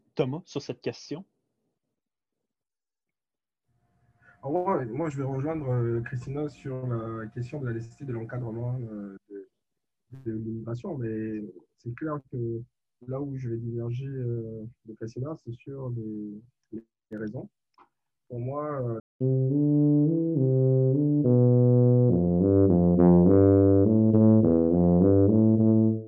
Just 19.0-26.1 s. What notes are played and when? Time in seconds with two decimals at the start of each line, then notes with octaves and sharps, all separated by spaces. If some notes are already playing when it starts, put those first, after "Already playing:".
19.21 C3
19.50 D3
20.08 E3
20.37 C3
20.95 D3
21.24 B2
22.11 F2
22.40 G2
22.69 F2
22.98 F2
23.27 G2
23.85 A2
24.13 A2
24.43 E2
24.71 F2
25.01 G2
25.29 A2
25.58 A2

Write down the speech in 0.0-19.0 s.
Thomas, sur cette question? Moi, je vais rejoindre euh, Christina sur la question de la nécessité de l'encadrement euh, de, l'immigration, mais c'est clair que là où je vais diverger de Christina, c'est sur les, raisons. Pour moi,